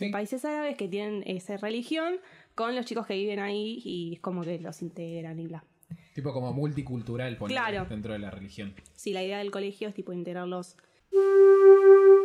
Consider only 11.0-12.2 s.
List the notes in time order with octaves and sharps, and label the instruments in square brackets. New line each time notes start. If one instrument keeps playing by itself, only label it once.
[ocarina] G4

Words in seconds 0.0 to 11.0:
De países árabes que tienen esa religión con los chicos que viven ahí y es como que los integran y bla. Tipo como multicultural, poner Claro. dentro de la religión. Sí, la idea del colegio es tipo integrarlos